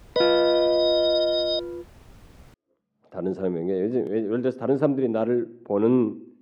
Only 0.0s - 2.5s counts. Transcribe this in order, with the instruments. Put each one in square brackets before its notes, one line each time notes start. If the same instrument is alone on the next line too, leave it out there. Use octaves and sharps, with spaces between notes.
[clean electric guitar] F4 B4 [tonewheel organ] D#5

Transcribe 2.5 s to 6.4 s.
다른 사람에게 예를 들어서 다른 사람들이 나를 보는